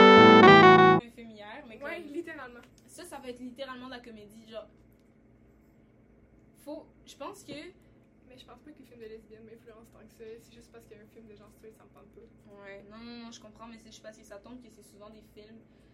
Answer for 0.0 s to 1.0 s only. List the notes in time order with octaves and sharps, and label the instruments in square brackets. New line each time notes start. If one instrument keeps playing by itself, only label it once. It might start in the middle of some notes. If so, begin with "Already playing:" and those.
Already playing: [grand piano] G3 B3 [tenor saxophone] A4
[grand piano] A2
[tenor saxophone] F#4
[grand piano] E3 [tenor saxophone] G4
[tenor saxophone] F#4
F#4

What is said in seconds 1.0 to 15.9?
un film hier, mais comme. Ouais, littéralement. Ça, ça va être littéralement de la comédie. Genre. Faut. Je pense que. Mais je pense pas que les films de lesbiennes m'influencent tant que ça. C'est juste parce qu'il y a un film de gens straight, ça me parle pas. Ouais, non, non, non, je comprends, mais c'est juste parce que ça tombe que c'est souvent des films